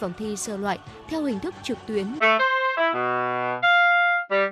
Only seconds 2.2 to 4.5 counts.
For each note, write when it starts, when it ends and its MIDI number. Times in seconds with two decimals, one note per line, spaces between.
2.21 2.35 57
2.40 2.73 72
2.78 2.89 64
2.94 3.55 47
3.63 4.18 77
4.32 4.45 55